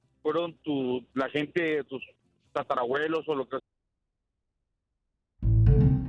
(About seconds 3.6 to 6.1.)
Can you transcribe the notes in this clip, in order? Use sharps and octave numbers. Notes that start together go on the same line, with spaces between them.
A1
D3
C4 D#4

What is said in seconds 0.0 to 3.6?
fueron tu, la gente, tus tatarabuelos o lo que